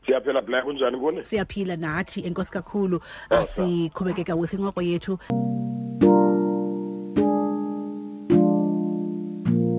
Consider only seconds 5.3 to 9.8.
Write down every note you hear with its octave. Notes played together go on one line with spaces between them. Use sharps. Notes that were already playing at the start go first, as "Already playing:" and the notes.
Already playing: C3 G3 A#3
G3 D4 F4 A#4
G#3 D4 G#4
F3 G#3 D4 F4
A#2 F3 A#3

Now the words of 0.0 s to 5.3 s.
Siyaphela black kunjani kuni siyaphila nathi enkosi kakhulu. Asiqhubekeka with incoko yethu